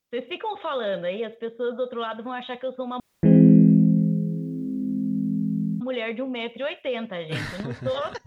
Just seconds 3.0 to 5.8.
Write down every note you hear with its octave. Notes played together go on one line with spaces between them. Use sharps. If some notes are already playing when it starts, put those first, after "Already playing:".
E3 G#3 C4